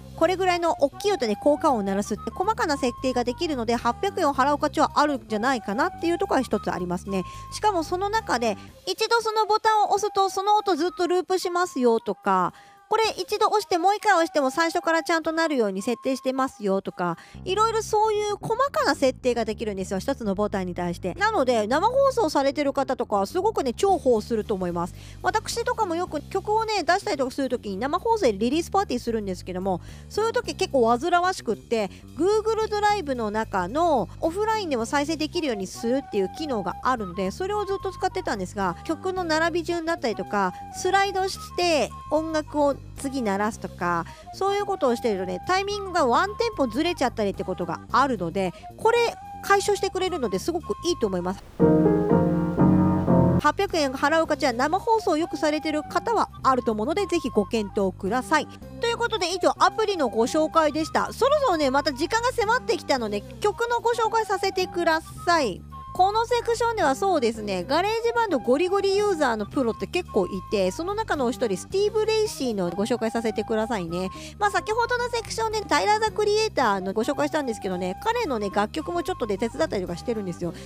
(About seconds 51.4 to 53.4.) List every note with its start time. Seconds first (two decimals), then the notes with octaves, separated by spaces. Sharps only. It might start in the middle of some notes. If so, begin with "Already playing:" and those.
51.60 F2 D#3 A#3 D#4 A#4
51.85 G#4
52.09 F2 D#3 A#3 F4 A#4
52.57 F#1 F#2 D#3
53.07 F#1 F2 C3 F3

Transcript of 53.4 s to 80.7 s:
800円払う価値は生放送をよくされてる方はあると思うのでぜひご検討ください。ということで以上アプリのご紹介でした。そろそろねまた時間が迫ってきたので曲のご紹介させてください。このセクションではそうですね。GarageBand ゴリゴリユーザーのプロって結構いてその中のお一人スティーブ・レイシーのご紹介させてくださいね。まあ先ほどのセクションでタイラー・ザ・クリエイターのご紹介したんですけどね彼のね楽曲もちょっとで手伝ったりとかしてるんですよ。